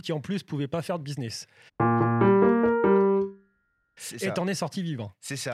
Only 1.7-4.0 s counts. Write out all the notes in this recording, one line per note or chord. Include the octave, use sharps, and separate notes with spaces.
A#2
A#2
G3
A#3
A#4
G3